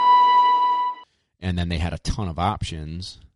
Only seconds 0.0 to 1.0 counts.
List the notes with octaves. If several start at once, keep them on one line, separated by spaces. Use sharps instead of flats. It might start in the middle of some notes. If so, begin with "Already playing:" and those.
Already playing: B5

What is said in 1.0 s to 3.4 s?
and then they had a ton of options